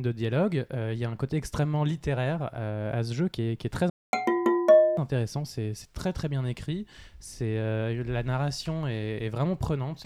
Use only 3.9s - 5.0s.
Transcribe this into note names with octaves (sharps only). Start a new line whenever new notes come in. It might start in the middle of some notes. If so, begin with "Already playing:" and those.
F#5
F4
F4
D#5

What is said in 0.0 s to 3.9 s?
de dialogue. Euh, Il y a un côté extrêmement littéraire euh, à ce jeu qui est, très